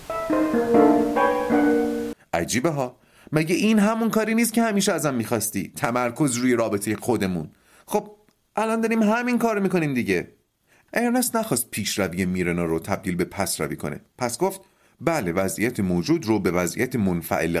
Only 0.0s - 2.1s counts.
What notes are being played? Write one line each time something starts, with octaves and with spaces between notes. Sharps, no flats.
E5
D#4 C5
A#3
A3 D4 D#4 F4 E5
B4 C#5 G5 G#5
A#3 D4 F#5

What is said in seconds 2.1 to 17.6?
عجیبه ها. مگه این همون کاری نیست که همیشه ازم می‌خواستی؟ تمرکز روی رابطه خودمون. خب الان داریم همین کار می‌کنیم دیگه. ارنست نخواست پیشروی میرنا رو تبدیل به پس روی کنه. پس گفت بله وضعیت موجود رو به وضعیت منفعل